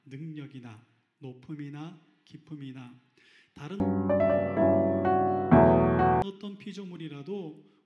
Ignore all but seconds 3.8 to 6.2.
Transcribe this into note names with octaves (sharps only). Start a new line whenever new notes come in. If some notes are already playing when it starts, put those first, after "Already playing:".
Already playing: G2 F#3 C#4
D5
E5
D5
G2 F#3 C#4 E4
F#4
E2 B2 F#3 A3 E4
F#4